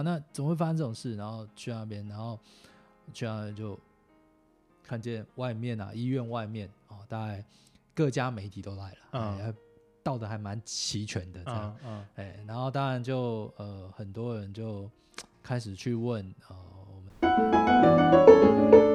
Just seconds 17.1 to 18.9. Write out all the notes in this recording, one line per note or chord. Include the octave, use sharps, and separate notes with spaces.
E4 F#5
A3
E4 G#5
B3 F#5
E3 D5
D4 F#5
E4 C#5
C#4 A4
A2 G#4
D4
D4 A4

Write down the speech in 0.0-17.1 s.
那怎么会发生这种事？然后去那边，然后去那边就看见外面啊，医院外面哦，大概各家媒体都来了，嗯哎到的还蛮齐全的这样。嗯嗯哎，然后当然就呃很多人就开始去问呃